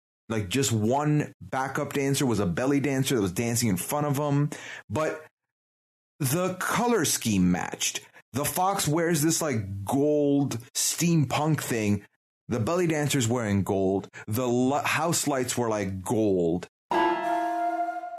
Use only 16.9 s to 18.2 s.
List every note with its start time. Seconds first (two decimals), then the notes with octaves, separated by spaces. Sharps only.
16.91 E4 F4 A5 A#5
17.23 F5